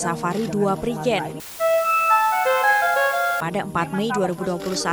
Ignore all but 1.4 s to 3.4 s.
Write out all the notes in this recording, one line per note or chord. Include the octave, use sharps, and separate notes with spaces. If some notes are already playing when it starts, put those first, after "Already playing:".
E5
E6
A5
F#5
C5
G#5
F5
C#5
F5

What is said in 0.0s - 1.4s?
Safari Dua Prigen